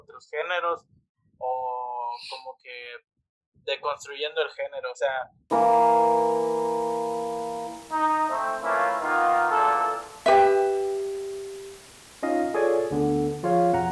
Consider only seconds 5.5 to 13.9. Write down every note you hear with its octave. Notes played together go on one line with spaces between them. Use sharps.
E3 A#3
D#4
A3 C4
E3 A3 A#3 C#4 E4 F4
D#3 A#3 B3 D#4 F4
E2 A#2 D4 A4
G4 B4 E5
C#4 D#4 F4 D#5 F5
F4 G#4 A4 C#5 D5 G#5
D2 D3 B3
F3 F4 G#4 C#5 F5
C2 F2 B2 F#5 A#5